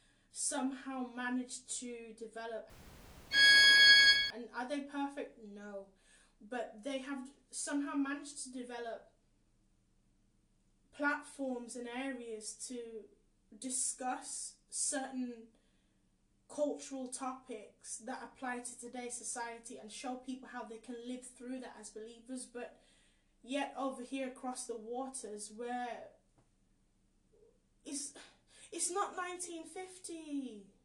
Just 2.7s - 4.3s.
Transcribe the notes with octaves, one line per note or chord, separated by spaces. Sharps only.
G#6 C#7